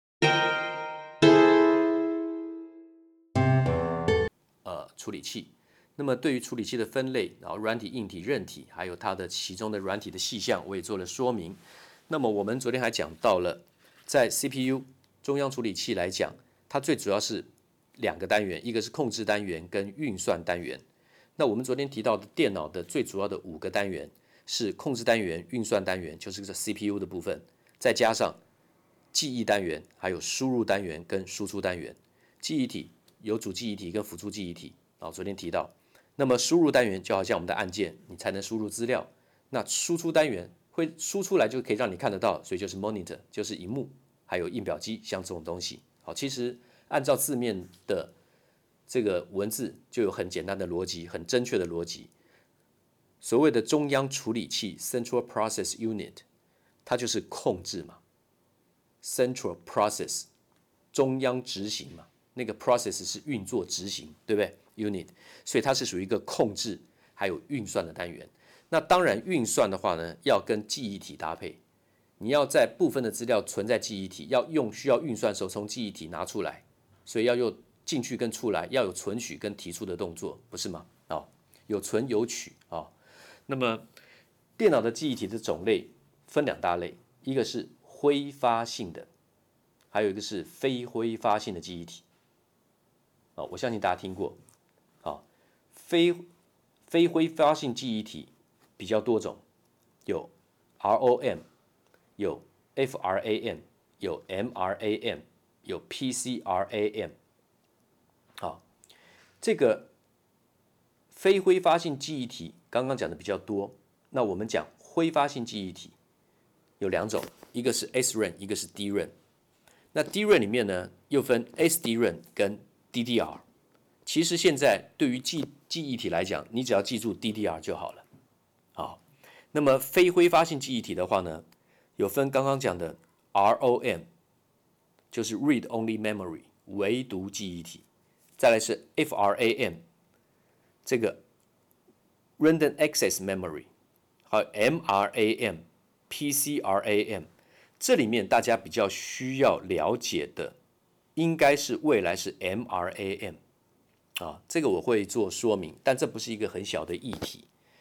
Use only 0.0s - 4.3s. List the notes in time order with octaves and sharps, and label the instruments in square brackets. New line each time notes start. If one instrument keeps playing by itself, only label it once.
[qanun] A#4 C5 D#5 G5
E4 G#4 A4 C5
[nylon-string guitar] C3
E2
A4